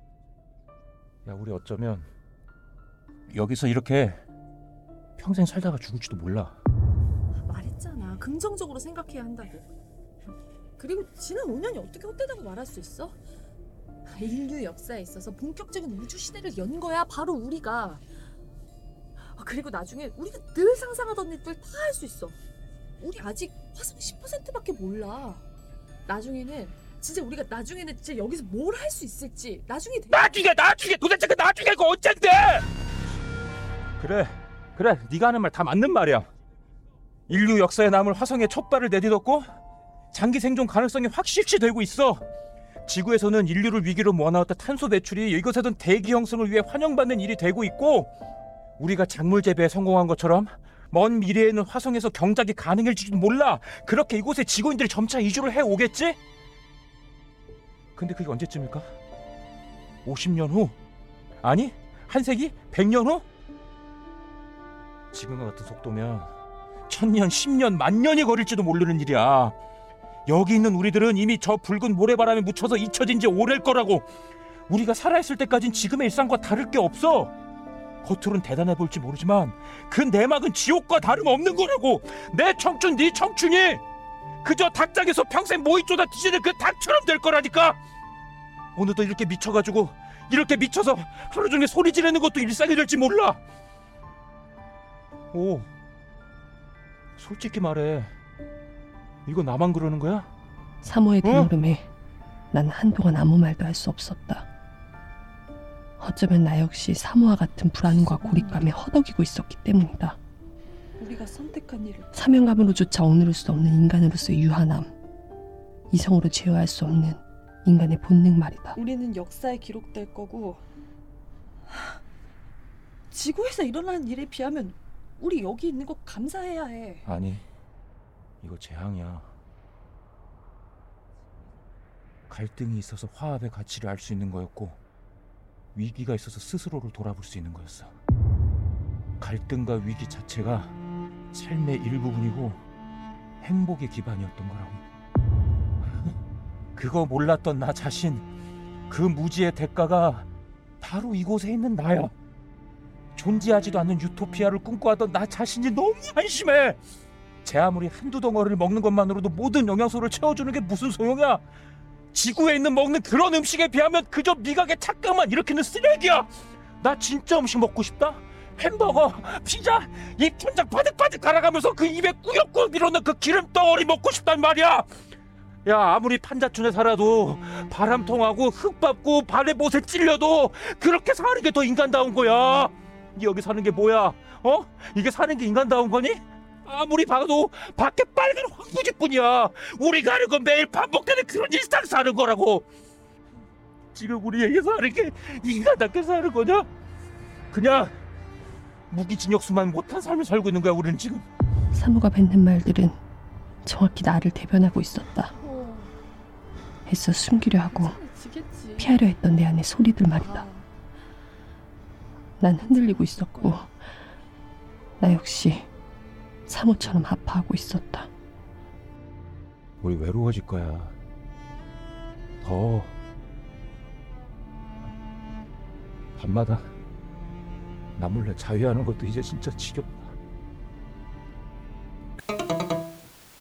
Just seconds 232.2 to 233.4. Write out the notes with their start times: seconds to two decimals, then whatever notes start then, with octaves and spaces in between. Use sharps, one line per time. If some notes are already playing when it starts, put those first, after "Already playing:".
232.29 G#3
232.40 F4
232.50 E3
232.60 F3
232.70 E3